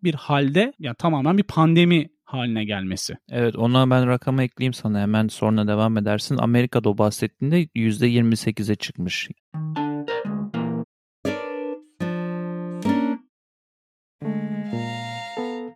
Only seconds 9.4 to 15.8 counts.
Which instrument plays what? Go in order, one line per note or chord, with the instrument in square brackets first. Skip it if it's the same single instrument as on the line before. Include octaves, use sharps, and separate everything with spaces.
[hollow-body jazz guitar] D#3
D3 D4 A5
A#4 C5 D5
D2 G#3
A#2 E3 A#3
[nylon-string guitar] D4 A#4 B4 C#5 D5
F3 D4
A#3 C#4 D4
[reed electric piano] D3 A3 [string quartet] G#3
[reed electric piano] A#2 [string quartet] F5 A#5
[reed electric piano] B3 A4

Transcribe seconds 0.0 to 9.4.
bir halde yani tamamen bir pandemi haline gelmesi. Evet ona ben rakamı ekleyeyim sana hemen sonra devam edersin. Amerika'da o bahsettiğinde %28'e çıkmış.